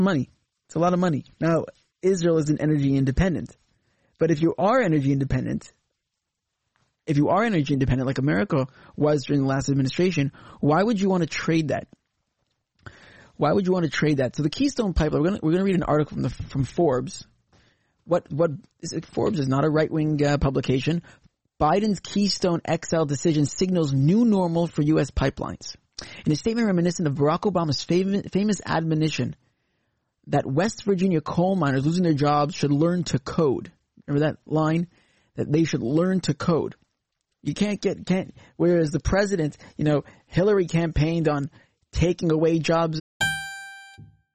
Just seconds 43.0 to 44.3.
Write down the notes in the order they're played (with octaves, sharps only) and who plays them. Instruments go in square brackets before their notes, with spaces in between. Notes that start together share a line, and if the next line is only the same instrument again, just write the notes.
[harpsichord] G5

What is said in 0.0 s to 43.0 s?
of money. It's a lot of money. Now, Israel isn't energy independent. But if you are energy independent, if you are energy independent like America was during the last administration, why would you want to trade that? Why would you want to trade that? So the Keystone Pipeline, we're going to, we're to read an article from the, from Forbes what what is it, Forbes is not a right wing uh, publication. Biden's Keystone XL decision signals new normal for U.S. pipelines. In a statement reminiscent of Barack Obama's famous, famous admonition that West Virginia coal miners losing their jobs should learn to code. Remember that line? That they should learn to code. You can't get, can't, whereas the president, you know, Hillary campaigned on taking away jobs